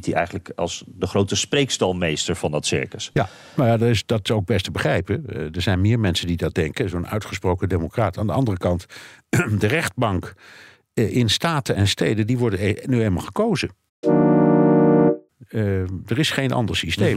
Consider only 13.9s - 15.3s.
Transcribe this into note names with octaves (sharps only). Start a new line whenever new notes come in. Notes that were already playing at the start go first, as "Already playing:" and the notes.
D#3 F#3 A#3 D4